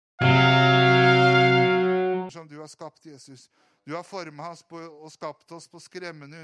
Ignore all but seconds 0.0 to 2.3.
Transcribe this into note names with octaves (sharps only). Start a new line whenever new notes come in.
C3 F#3 F5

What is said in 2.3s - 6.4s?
som du har skapt, Jesus. Du har forma oss på, og skapt oss på skremmende,